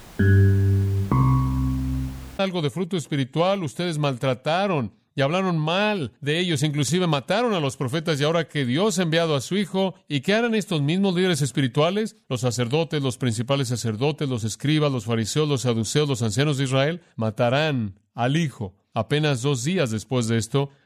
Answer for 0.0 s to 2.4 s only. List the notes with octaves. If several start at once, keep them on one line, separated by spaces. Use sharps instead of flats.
G2
C2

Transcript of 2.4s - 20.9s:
algo de fruto espiritual, ustedes maltrataron y hablaron mal de ellos, inclusive mataron a los profetas y ahora que Dios ha enviado a su Hijo, ¿y qué harán estos mismos líderes espirituales? Los sacerdotes, los principales sacerdotes, los escribas, los fariseos, los saduceos, los ancianos de Israel, matarán al Hijo. Apenas dos días después de esto,